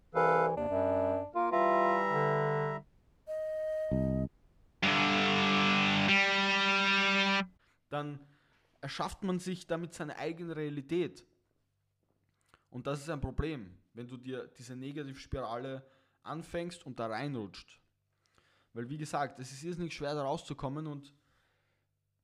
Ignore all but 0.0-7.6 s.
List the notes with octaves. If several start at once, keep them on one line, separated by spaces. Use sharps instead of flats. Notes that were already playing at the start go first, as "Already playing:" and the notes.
C2 E3 A4 B4 F5
D#2 C3 D4
F#2 G3
A#3 F4 A#4
E3 G3 F4 E5 A#5
D3
D#5
C2
G2 D3
G3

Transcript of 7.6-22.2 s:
dann erschafft man sich damit seine eigene Realität. Und das ist ein Problem, wenn du dir diese Negativspirale anfängst und da reinrutscht. Weil wie gesagt, es ist irrsinnig schwer da rauszukommen und